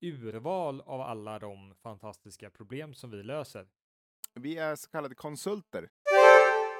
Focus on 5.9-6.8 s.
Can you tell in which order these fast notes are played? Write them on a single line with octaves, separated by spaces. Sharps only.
D5 G4 C5 A4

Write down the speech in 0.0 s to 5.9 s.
urval av alla de fantastiska problem som vi löser. Vi är så kallade konsulter